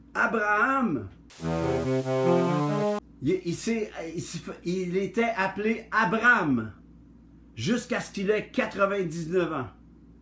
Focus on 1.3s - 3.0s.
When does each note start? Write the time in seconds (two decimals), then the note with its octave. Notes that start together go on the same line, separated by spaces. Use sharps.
1.40 E2
1.61 C3
1.82 C3
2.04 C3
2.25 F3
2.47 D3
2.68 G#3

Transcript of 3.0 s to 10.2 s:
il, il était appelé Abraham jusqu'à ce qu'il ait 99 ans.